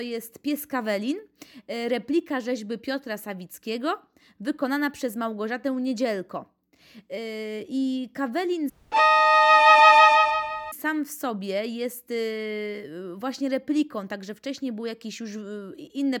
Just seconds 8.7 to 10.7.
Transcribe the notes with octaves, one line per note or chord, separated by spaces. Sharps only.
D#5 A5